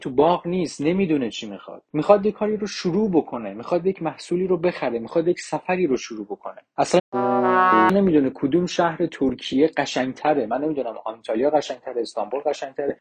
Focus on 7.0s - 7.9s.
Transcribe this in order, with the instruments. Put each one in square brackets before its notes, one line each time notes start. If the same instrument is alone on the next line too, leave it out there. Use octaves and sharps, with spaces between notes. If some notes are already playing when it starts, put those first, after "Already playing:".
[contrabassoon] B2 [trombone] G3
[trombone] F#3
[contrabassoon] A2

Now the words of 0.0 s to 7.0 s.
تو باغ نیست نمی‌دونه چی می‌خواد. می‌خواد یک کاری رو شروع بکنه می‌خواد یک محصولی رو بخره می‌خواد یک سفری رو شروع بکنه. اصلا